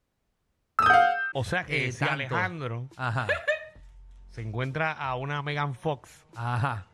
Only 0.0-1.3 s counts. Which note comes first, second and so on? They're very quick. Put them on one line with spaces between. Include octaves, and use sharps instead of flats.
E6 D#6 G6 F#5 F5